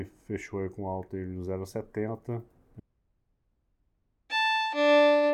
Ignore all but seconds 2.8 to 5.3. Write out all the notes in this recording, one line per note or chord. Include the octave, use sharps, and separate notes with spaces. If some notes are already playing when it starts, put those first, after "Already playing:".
A5
D4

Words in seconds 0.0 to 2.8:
fechou aí com alta aí de 0,70 e